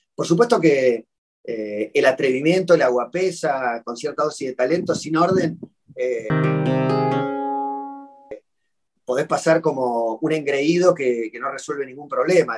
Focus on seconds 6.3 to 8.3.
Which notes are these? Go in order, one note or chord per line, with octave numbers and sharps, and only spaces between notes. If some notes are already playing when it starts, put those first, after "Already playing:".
Already playing: C3 D#3
G3
C3
G#4
C#4